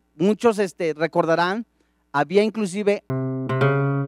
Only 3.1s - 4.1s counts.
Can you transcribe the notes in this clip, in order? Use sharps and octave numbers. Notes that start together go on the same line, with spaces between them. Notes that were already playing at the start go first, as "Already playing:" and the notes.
Already playing: C3
C3
C#3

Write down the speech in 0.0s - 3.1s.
muchos este, recordarán, había inclusive